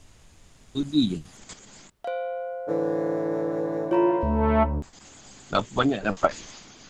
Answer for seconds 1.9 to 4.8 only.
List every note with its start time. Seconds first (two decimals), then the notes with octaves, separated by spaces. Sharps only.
2.04 C5 F5
2.68 A2 D3 E3
3.91 F4 C#5 A#5 B5
4.23 D2 A3